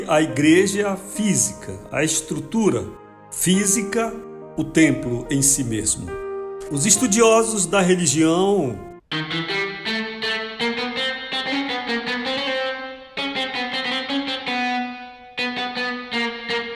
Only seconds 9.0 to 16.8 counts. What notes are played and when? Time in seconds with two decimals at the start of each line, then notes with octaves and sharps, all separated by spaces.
9.13 D#3
9.32 E3
9.49 G3
9.86 A3
10.23 A3
10.61 A#3
10.78 B3
10.97 C4
11.33 C4
11.47 C4
11.52 C#4
11.70 B3
11.89 A#3
12.08 B3
12.26 C4
12.37 C#4
12.47 C4
13.19 C#4
13.36 C4
13.55 B3
13.73 C4
13.85 B3
13.91 C4
14.10 C#4
14.28 C4
14.48 B3
15.39 B3
15.58 B3
15.77 B3
16.13 A#3
16.50 A#3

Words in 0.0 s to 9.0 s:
a igreja física, a estrutura física, o templo em si mesmo. Os estudiosos da religião